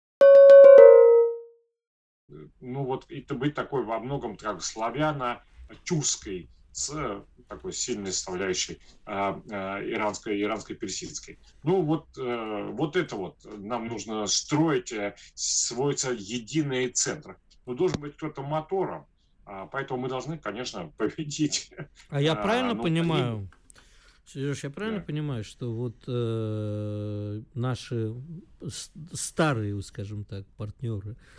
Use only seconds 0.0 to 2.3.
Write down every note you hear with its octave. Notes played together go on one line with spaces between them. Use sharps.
C#5
C#5
C#5
C5
A#4